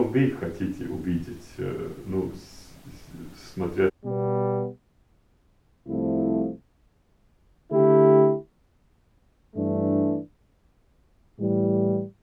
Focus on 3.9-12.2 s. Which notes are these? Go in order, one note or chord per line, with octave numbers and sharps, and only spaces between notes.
B2 G3 B3
C2 C3 F3 A3 E4
D3 A3 E4 G4
G2 E3 A3 D4
A2 E3 G3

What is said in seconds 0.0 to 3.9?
вы хотите увидеть э, ну, смотря